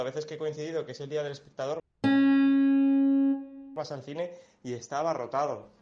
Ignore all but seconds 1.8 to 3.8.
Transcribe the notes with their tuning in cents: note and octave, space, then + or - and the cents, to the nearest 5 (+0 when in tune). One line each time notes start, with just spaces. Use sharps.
C#4 -20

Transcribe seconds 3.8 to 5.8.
vas al cine y está abarrotado.